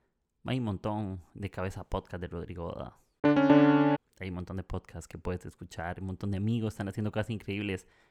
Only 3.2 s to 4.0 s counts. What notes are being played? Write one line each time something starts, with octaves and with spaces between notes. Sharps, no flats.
D3 D4
C#4
D3 D4